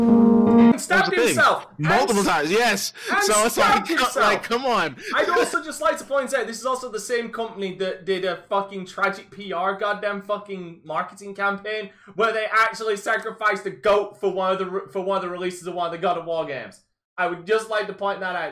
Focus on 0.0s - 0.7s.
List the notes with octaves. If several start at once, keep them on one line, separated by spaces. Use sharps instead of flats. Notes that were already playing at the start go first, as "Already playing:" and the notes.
Already playing: A#3
G#3
A#3